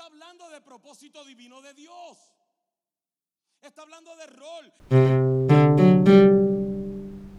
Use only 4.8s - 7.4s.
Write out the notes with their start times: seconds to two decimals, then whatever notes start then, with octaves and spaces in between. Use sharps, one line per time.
4.91 C3
5.49 D3
5.78 F#3
6.06 G3